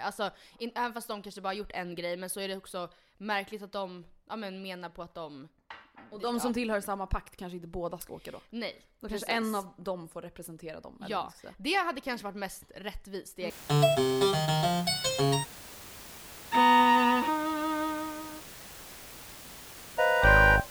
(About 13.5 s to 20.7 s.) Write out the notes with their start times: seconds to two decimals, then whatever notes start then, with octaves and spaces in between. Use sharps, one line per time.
13.70 D3
13.82 E5
13.97 C3
14.21 G3
14.33 D#3
14.48 D#3
14.63 F3
14.87 F#5
15.04 C5
15.19 C#3
15.32 A#5
16.52 B3 A#5
17.25 D#4
19.98 B4 C5 D#5 F5 A#5
20.23 G#1 C#5 D5 G5 C6